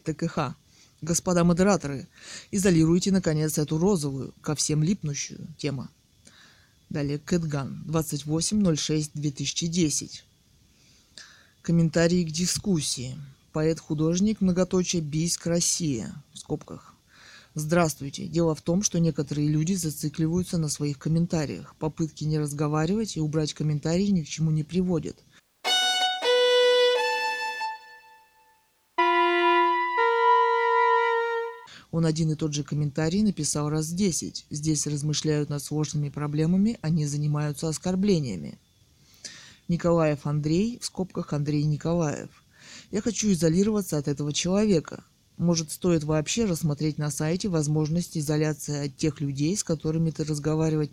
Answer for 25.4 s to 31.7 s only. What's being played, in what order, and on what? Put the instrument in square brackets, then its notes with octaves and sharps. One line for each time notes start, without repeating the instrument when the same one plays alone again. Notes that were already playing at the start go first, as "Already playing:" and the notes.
[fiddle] F#5
B4
A5
[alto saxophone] F4 [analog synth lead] B5
[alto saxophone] A#4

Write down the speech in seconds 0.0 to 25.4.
ТКХ. Господа модераторы, изолируйте, наконец, эту розовую, ко всем липнущую тему. Далее Кэтган, 28.06.2010. Комментарии к дискуссии. Поэт-художник, многоточие, Бийск, Россия. В скобках. Здравствуйте. Дело в том, что некоторые люди зацикливаются на своих комментариях. Попытки не разговаривать и убрать комментарии ни к чему не приводят.